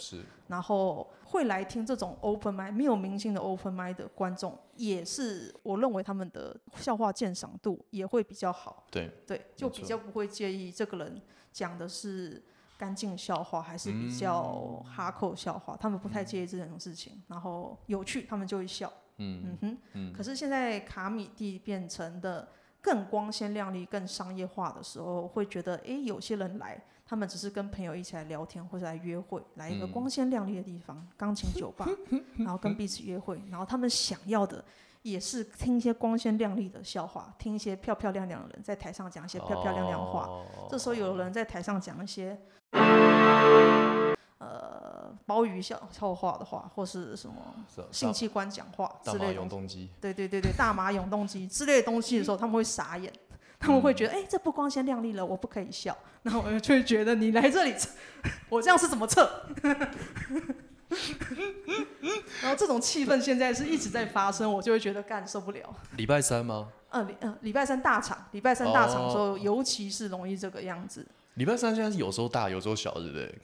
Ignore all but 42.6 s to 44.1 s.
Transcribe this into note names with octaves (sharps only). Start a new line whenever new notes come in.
D3 F3 A3